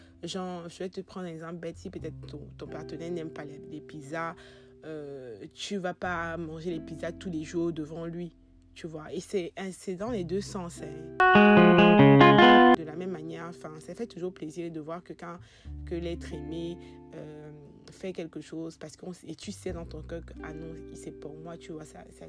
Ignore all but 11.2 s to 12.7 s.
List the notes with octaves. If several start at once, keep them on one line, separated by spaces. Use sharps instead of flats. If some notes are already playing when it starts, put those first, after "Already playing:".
Already playing: F#4
G#3
F3
G#3
C#3
G#3 F4
B3 F4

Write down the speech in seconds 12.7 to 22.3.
de la même manière. Enfin, ça fait toujours plaisir de voir que quand que l'être aimé euh, fait quelque chose, parce qu'on et tu sais dans ton cœur que ah non, c'est pour moi, tu vois, ça,